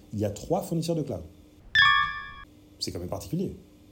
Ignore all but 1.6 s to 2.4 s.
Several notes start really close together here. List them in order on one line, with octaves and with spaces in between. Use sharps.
A6 G#6 C#6 D6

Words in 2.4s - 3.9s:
C'est quand même particulier.